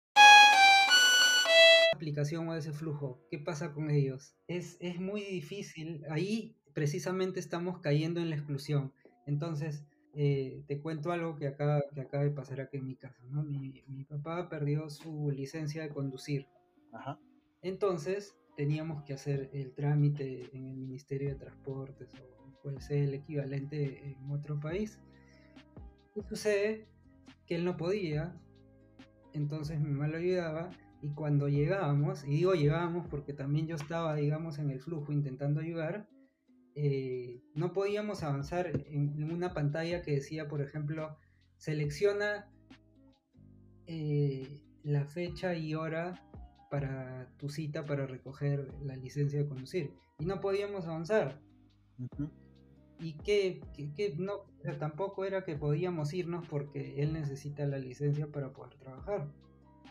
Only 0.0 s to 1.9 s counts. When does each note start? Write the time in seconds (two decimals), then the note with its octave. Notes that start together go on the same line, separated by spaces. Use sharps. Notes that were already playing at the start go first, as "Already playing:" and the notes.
0.17 G#5
0.55 G5
0.90 F#6
1.47 E5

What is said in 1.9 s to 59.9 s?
aplicación o a ese flujo? ¿Qué pasa con ellos? Es, es muy difícil. Ahí precisamente estamos cayendo en la exclusión. Entonces, eh, te cuento algo que acaba, que acaba de pasar aquí en mi casa. ¿no? Mi, mi papá perdió su licencia de conducir. Ajá. Entonces, teníamos que hacer el trámite en el Ministerio de Transportes o puede ser el equivalente en otro país. Y sucede que él no podía, entonces mi mamá lo ayudaba y cuando llegábamos, y digo llegábamos porque también yo estaba, digamos, en el flujo intentando ayudar, eh, no podíamos avanzar en, una pantalla que decía, por ejemplo, selecciona eh, la fecha y hora para tu cita para recoger la licencia de conducir. Y no podíamos avanzar. Y que, no, tampoco era que podíamos irnos porque él necesita la licencia para poder trabajar.